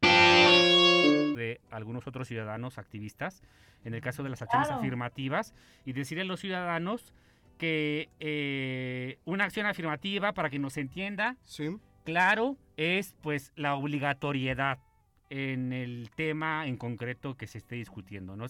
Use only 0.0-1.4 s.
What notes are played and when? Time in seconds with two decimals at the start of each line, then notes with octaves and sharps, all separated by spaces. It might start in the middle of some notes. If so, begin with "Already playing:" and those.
0.03 F3 D4 G4
0.47 C#5
1.03 D3